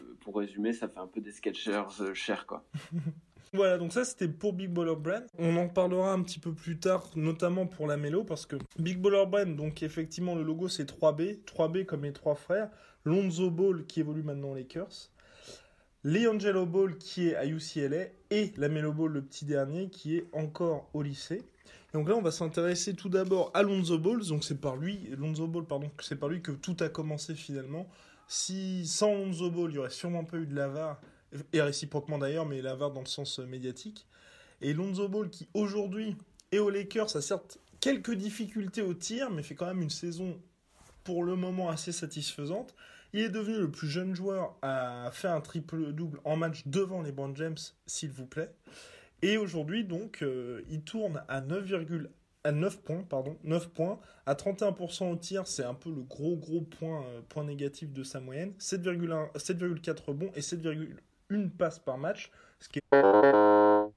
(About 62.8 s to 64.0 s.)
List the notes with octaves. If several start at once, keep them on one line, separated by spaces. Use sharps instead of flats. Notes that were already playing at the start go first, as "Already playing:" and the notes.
C#3
G2
G#2
C#3
G#2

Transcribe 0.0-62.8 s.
pour résumer, ça fait un peu des Skechers euh, chers, quoi. Voilà, donc ça c'était pour Big Baller Brand. On en parlera un petit peu plus tard, notamment pour la mélo, parce que Big Baller Brand, donc effectivement le logo c'est 3B, 3B comme les trois frères, Lonzo Ball qui évolue maintenant aux Lakers, Leangelo Ball qui est à UCLA, et la Melo Ball, le petit dernier, qui est encore au lycée. Donc là, on va s'intéresser tout d'abord à Lonzo Ball. Donc c'est par lui, Lonzo Ball, pardon, c'est par lui que tout a commencé finalement. Si sans Lonzo Ball, il y aurait sûrement pas eu de Lavar, et réciproquement d'ailleurs, mais Lavar dans le sens euh, médiatique. Et Lonzo Ball qui aujourd'hui est aux Lakers, a certes quelques difficultés au tir, mais fait quand même une saison pour le moment assez satisfaisante. Il est devenu le plus jeune joueur à faire un triple-double en match devant les Brown James, s'il vous plaît. Et aujourd'hui, donc, euh, il tourne à 9, à 9 points, pardon, 9 points, à 31% au tir, c'est un peu le gros gros point, euh, négatif de sa moyenne, 7,1 7,4 rebonds et 7,1 passes par match, ce qui